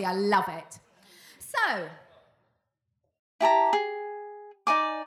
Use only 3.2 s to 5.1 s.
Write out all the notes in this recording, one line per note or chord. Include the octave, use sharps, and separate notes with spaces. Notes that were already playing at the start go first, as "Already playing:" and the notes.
E4 G4 A5 A#5
G#4
D#4 D5 G#5 D6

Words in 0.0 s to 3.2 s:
I love it. So,